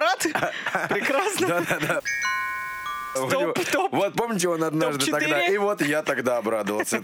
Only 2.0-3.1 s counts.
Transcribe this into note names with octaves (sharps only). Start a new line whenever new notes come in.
G#6 A#6 C#7 D7
C6 F#6 C#7
D6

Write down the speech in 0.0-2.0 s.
рад. Прекрасно. Да-да-да.